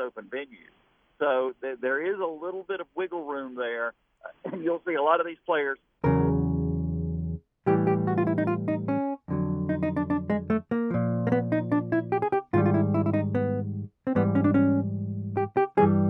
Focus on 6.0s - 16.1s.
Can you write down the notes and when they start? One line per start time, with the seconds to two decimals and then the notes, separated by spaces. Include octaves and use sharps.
6.04 E2 C#3 F#3 A#4
7.66 A2 E3 G3 G4
7.87 G4
8.07 F#4
8.18 F4
8.27 E4
8.38 D#4
8.47 F4
8.68 D#4
8.88 C#4
9.28 F2 D3 F#3
9.69 D#4
9.83 D#4
9.96 D4
10.10 D4
10.30 G#3
10.50 A3
10.71 A#3
10.90 A#2 F3
11.27 A#3
11.32 B3
11.52 D#4
11.72 D4
11.92 E4
12.12 G4
12.22 G#4
12.32 G4
12.53 G#2 D#3 G3 F4
12.66 F4
12.74 E4
12.94 E4
13.06 E4
13.13 D#4
13.35 B3
14.07 C4
14.15 G#2 E3 G3 B3
14.35 C#4
14.44 D4
14.54 C#4
15.37 G4
15.57 G4
15.77 G2 E3 G3 G#4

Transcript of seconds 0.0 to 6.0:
Open venues. So th- there is a little bit of wiggle room there. And you'll see a lot of these players